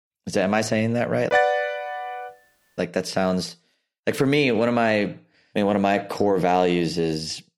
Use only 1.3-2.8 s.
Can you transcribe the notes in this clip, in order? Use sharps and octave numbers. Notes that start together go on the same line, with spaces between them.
B4 D5 F#5 A6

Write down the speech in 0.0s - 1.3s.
Is that, am I saying that right?